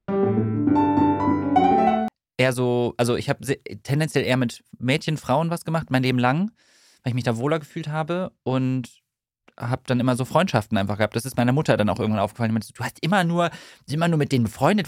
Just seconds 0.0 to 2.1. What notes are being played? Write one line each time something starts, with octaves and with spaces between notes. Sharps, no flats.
G3
A2
A2
D3
G2
A5
D3
G2 A5
D3
B5
G2
C#4
F#3 F#5
G5
A3
E5
F#5